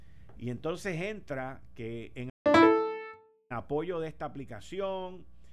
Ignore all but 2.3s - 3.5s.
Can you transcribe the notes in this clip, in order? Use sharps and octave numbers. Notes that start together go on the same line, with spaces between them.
D4
E4
A4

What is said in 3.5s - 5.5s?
apoyo de esta aplicación,